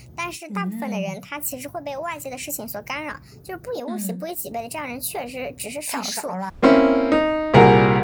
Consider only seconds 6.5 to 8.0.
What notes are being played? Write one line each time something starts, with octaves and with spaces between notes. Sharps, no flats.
A#3 C4 C#4 E4
D#4
C2 A#2 G3 G#4 A#4 F#5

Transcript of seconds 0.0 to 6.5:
但是大部分的人他其实会被外界的事情所干扰，就是不以物喜，不以己悲的这样人确实只是少数。